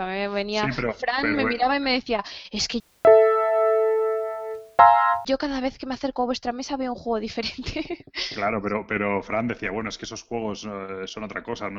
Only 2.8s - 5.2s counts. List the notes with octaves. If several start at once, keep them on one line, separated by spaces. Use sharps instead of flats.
A4 E5
F5 G#5 A#5 C6 E6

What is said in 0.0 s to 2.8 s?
A mí me venía Sí, pero- Fran, pero me miraba y me decía, es que